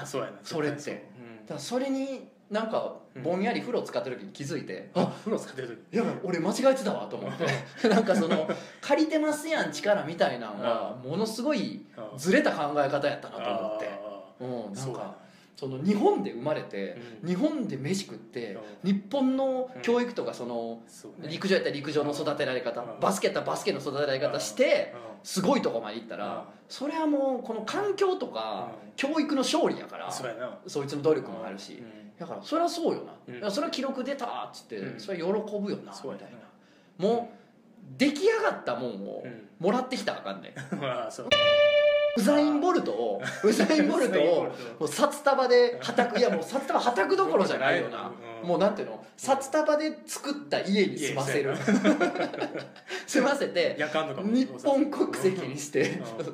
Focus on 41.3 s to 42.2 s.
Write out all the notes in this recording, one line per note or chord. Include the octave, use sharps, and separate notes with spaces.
D5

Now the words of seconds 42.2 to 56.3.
ウザイン・ボルトを ウザイン・ボルトをもう札束ではたくいやもう札束はたくどころじゃないよな、うん。もうなんていうの？札束で作った家に住ませる。家住ませて日本国籍にしてうん。